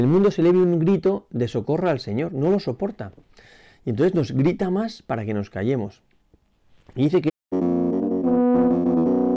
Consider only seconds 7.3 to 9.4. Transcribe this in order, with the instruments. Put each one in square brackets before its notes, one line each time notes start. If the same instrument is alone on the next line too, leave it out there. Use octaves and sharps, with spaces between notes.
[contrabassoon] F#2
[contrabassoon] F2 [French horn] A#3
[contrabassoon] F#2
G2
F#2
[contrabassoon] F2 [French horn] B3
[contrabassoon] F2
F2
[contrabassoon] F2 [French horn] B3
[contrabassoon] E2
F#2